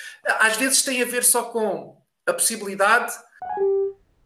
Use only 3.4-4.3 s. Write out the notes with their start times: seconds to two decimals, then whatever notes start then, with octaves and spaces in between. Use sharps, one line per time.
3.42 F#5
3.49 G#5
3.57 G4